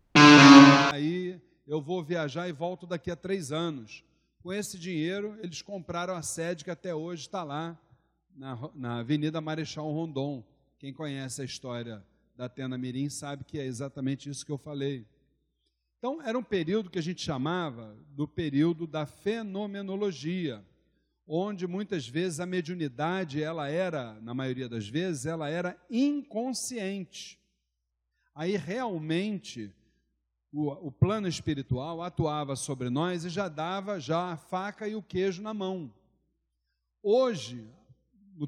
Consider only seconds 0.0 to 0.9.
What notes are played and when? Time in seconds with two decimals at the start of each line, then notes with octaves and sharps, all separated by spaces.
0.16 D3
0.38 C#3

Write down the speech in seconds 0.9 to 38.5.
aí, eu vou viajar e volto daqui a três anos. Com esse dinheiro, eles compraram a sede que até hoje está lá, na, na Avenida Marechal Rondon. Quem conhece a história da Tena Mirim sabe que é exatamente isso que eu falei. Então, era um período que a gente chamava do período da fenomenologia, onde muitas vezes a mediunidade, ela era, na maioria das vezes, ela era inconsciente. Aí realmente o, o plano espiritual atuava sobre nós e já dava já a faca e o queijo na mão. Hoje, no